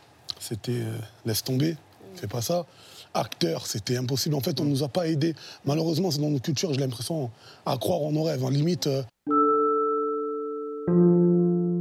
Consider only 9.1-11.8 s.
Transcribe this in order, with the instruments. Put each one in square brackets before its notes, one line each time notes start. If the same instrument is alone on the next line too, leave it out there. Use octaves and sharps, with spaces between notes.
[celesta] D4 A4 E6
[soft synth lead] F3